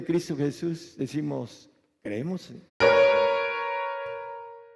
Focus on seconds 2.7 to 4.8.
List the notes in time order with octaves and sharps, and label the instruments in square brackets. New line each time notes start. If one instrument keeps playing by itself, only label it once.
[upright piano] A#4 B4 C#5